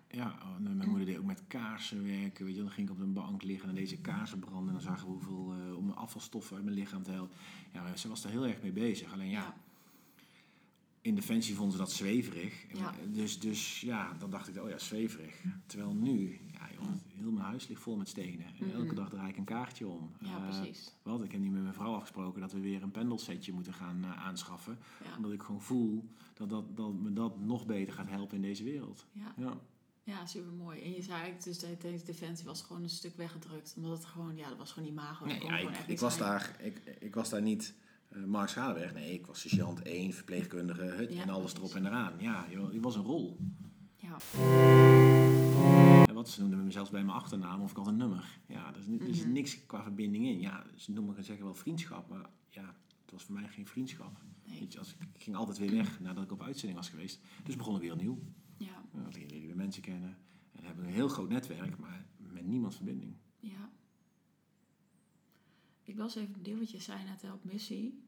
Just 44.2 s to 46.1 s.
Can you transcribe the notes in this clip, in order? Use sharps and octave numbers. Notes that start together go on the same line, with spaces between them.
C3 E3
C#3 F3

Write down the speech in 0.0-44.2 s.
Ja, oh, mijn moeder deed ook met kaarsen werken. Weet je, dan ging ik op een bank liggen en deze kaarsen branden. En dan zagen we hoeveel eh, om afvalstoffen uit mijn lichaam te helpen. Ja, ze was daar heel erg mee bezig. Alleen Ja. In Defensie vonden ze dat zweverig. Ja. Dus, dus ja, dan dacht ik, oh ja, zweverig. Terwijl nu, ja, joh, heel mijn huis ligt vol met stenen. En Mhm. elke dag draai ik een kaartje om. Ja, Eh, precies. Wat, ik heb nu met mijn vrouw afgesproken dat we weer een pendelsetje moeten gaan eh, aanschaffen. Ja. Omdat ik gewoon voel dat, dat, dat me dat nog beter gaat helpen in deze wereld. Ja. Ja. Ja, super mooi. En je zei eigenlijk, dus de- deze defensie was gewoon een stuk weggedrukt. Omdat het gewoon, ja, dat was gewoon imago. Nee, Dat ja, gewoon ik, ik, was daar, ik, ik was daar niet eh Mark Schadeberg. Nee, ik was sergeant 1, verpleegkundige, het, Ja, en alles erop en eraan. Ja, joh, het was een rol. Ja.